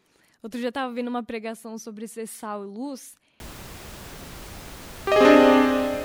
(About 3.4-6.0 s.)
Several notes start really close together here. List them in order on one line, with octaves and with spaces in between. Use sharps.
G4 D#5 G#4 C4 D4